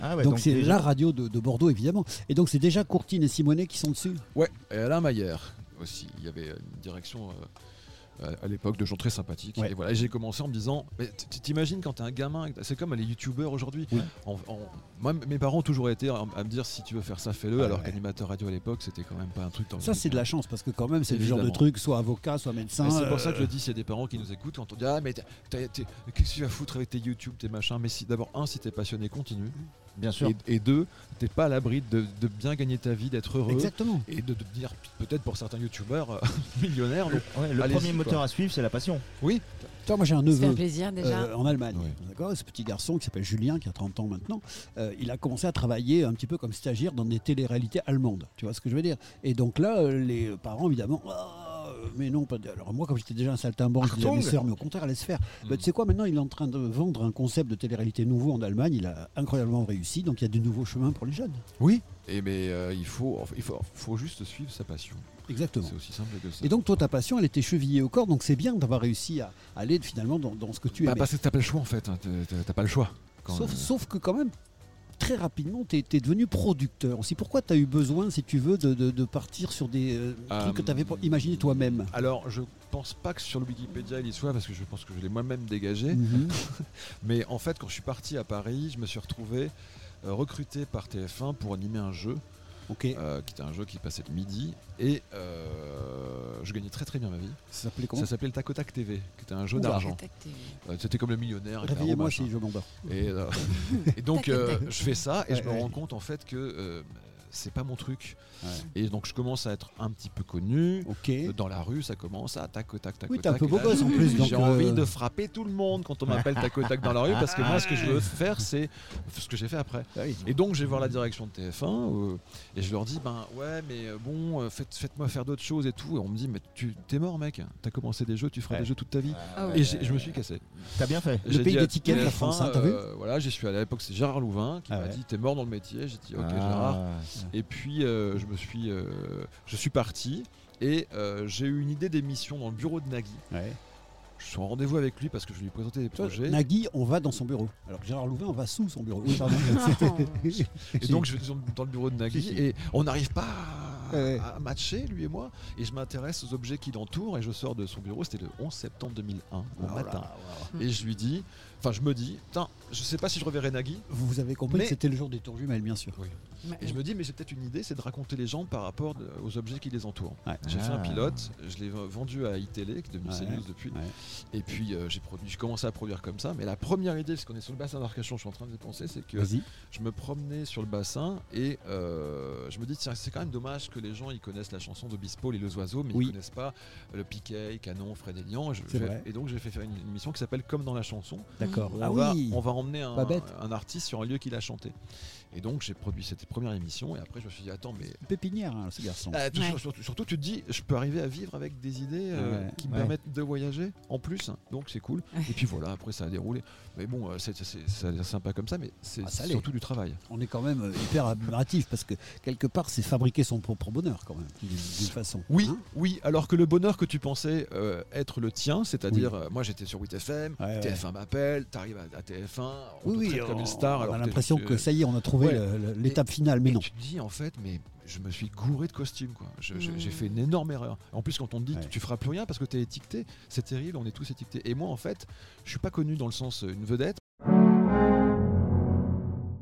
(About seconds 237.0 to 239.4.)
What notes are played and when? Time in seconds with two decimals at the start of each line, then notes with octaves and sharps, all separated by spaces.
237.23 D3 F#3 A3
237.69 C2 G#3 C4
238.15 F1 F#2 B2